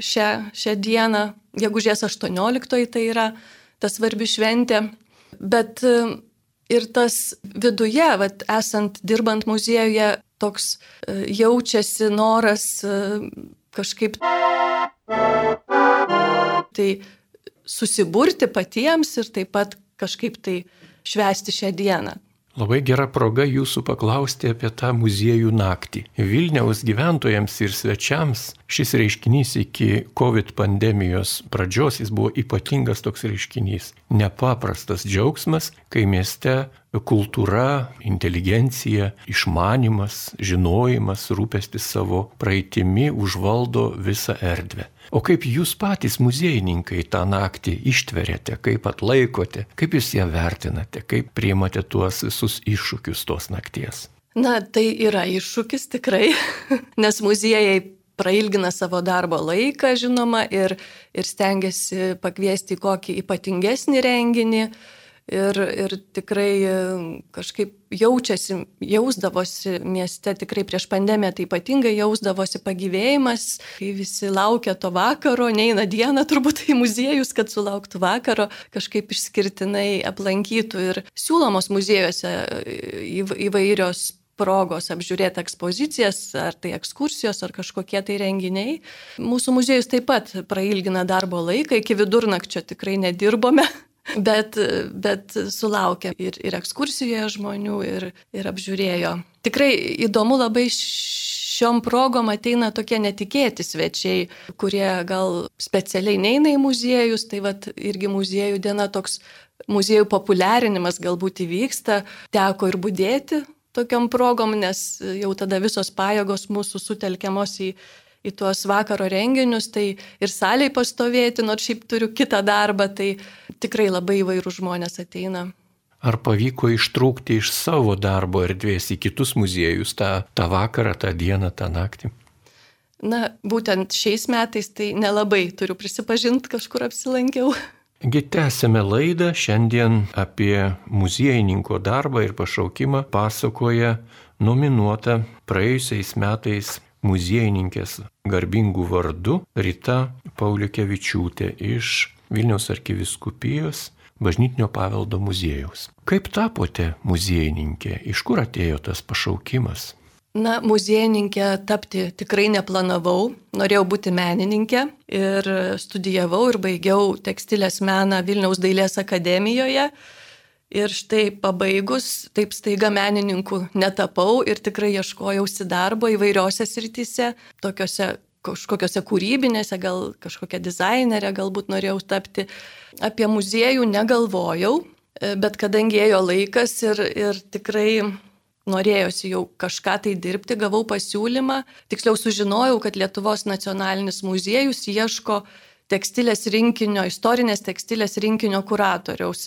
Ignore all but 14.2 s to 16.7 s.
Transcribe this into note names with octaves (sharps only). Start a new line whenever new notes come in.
C4 F4 E5 F5 A#5 C6
D#2 B2 A3 A4 E5
B3 C#4 G4 B4
D#3 E3 G3 F4 C6 F6